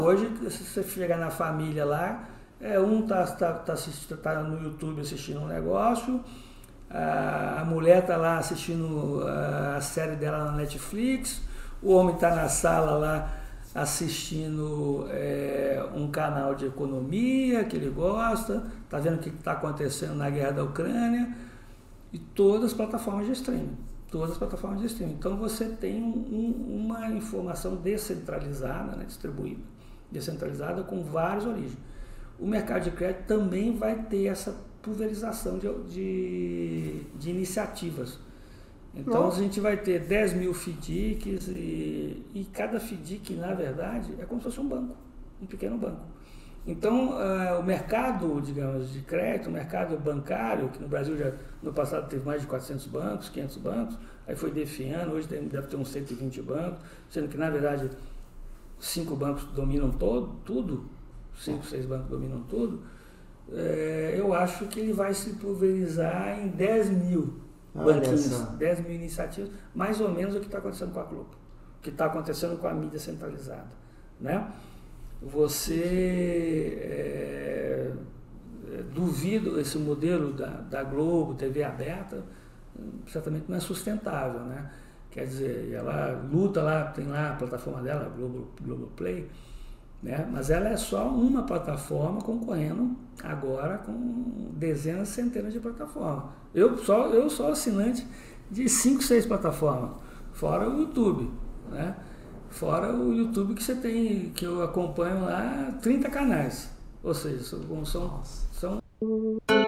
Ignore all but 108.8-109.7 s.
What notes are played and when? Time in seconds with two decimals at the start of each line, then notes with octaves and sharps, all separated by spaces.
109.02 A3
109.49 G#3 A3 C4 F#6